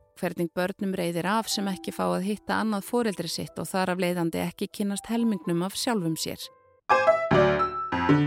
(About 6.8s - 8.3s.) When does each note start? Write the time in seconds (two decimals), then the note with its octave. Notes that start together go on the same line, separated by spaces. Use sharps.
6.90 C5 G#5 D6
7.07 E5
7.31 D2 F#3 D5
7.59 E6
7.92 F2
8.09 D3